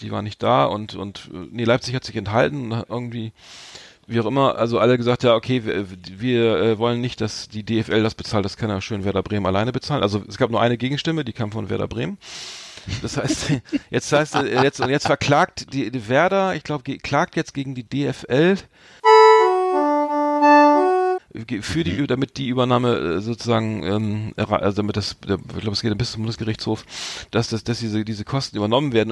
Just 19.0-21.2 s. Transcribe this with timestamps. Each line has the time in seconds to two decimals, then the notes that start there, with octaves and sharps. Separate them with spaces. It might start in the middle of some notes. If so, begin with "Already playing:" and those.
19.05 A4 B5
19.39 F#4
19.73 D4
20.07 D4
20.41 D4 A5
20.75 F#4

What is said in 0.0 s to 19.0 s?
die waren nicht da und und äh, nee Leipzig hat sich enthalten und irgendwie wie auch immer, also alle gesagt, ja, okay, wir, wir äh, wollen nicht, dass die DFL das bezahlt, das kann ja schön Werder Bremen alleine bezahlen. Also es gab nur eine Gegenstimme, die kam von Werder Bremen. Das heißt, jetzt heißt jetzt und jetzt verklagt die, die Werder, ich glaube, klagt jetzt gegen die DFL